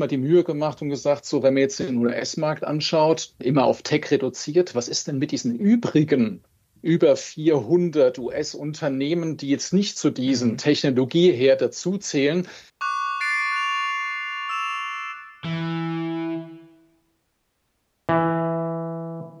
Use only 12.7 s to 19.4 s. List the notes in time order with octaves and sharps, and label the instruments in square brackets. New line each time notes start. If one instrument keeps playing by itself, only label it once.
[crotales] C#6 D6 F#6
D6 F#6 A6 C7 D7
F#6 F7
E6 E7 F7
[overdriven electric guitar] E3
[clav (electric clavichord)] E3